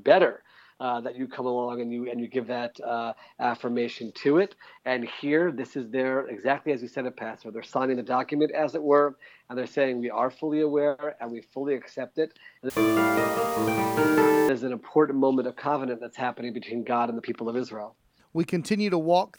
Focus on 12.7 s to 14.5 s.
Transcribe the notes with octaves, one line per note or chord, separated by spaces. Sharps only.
A2 D5
G3 F5
A#3 D#5
A#3 D#5
A2
G5
G3
D#3 A#4
G3 A4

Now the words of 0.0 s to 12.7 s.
better uh, that you come along and you and you give that uh, affirmation to it. And here, this is their exactly as you said it, Pastor. They're signing the document, as it were, and they're saying we are fully aware and we fully accept it. And